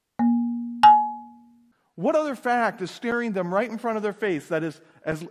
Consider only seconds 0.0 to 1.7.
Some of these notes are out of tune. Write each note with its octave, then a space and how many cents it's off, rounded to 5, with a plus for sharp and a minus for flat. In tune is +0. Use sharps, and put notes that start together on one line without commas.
A#3 +30
G#5 +25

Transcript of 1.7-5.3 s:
What other fact is staring them right in front of their face that is, as,